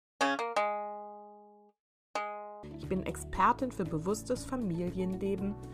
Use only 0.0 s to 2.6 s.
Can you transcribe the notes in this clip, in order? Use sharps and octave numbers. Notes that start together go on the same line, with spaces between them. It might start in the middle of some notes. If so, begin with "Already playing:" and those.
C#3 C#4
A#3
G#3
G#3